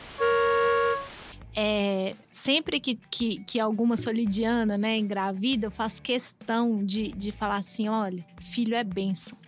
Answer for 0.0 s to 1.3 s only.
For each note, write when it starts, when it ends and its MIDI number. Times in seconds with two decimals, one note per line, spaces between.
0.20 0.92 70
0.20 1.06 73